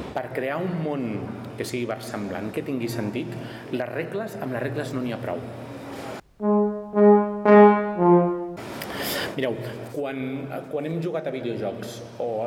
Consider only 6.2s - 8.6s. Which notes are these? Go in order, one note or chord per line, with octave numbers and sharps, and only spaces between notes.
G#3
G#3
G#3
F3